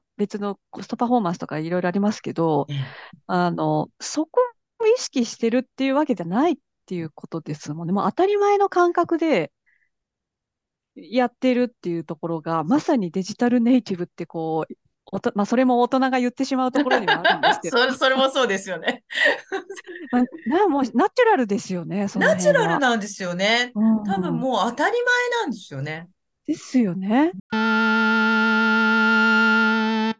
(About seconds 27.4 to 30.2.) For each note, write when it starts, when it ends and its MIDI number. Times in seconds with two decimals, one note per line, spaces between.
27.53 30.11 57
27.53 29.93 89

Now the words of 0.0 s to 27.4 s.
別のコストパフォーマンスとかいろいろありますけど、あの、そこを意識してるっていうわけじゃないっていうことですもんね。もう当たり前の感覚でやってるっていうところが、まさにデジタルネイティブってこう、おとまあ、それも大人が言ってしまうところにはあるんですけど。それ、それもそうですよね。まあ、なもうナチュラルですよね、ナチュラルなんですよね。うん、多分もう当たり前なんですよね。ですよね。